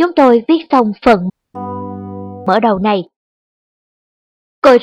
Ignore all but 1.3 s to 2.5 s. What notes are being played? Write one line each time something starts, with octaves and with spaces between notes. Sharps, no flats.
G2 B3